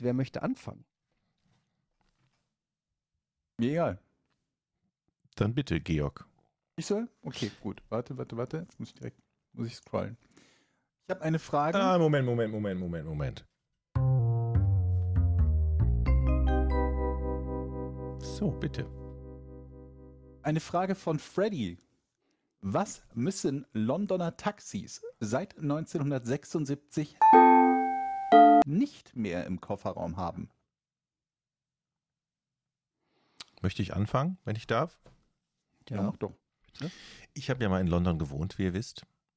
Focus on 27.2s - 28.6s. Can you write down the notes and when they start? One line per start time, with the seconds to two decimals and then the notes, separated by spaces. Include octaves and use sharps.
27.22 A5
27.33 C4 F4 A4 G5
28.32 A3 D4 A4 F5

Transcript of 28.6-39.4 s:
nicht mehr im Kofferraum haben? Möchte ich anfangen, wenn ich darf? mach doch. Ich habe ja mal in London gewohnt, wie ihr wisst.